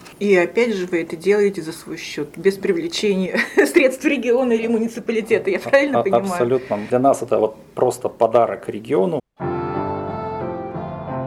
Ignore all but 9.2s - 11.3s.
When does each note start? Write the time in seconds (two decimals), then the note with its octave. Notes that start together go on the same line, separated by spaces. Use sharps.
9.40 F1 F2 D3 G3 F4 A4
9.74 G1 G2 G3 D4
10.07 F1 F2 C3 A3 A4
10.41 A2 F3 C4 G4
10.74 G1 F2 F3 A3 F4
11.08 C3 A3 C4